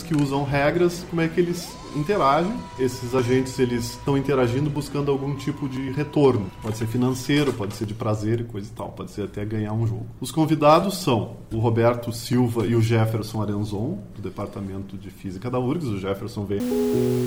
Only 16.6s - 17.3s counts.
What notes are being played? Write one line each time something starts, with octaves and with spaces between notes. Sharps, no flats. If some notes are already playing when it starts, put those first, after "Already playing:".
Already playing: B3
G#4
B2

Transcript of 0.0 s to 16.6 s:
que usam regras, como é que eles interagem. Esses agentes eles estão interagindo buscando algum tipo de retorno. Pode ser financeiro, pode ser de prazer e coisa e tal, pode ser até ganhar um jogo. Os convidados são o Roberto Silva e o Jefferson Arenzon, do Departamento de Física da URGS. O Jefferson vem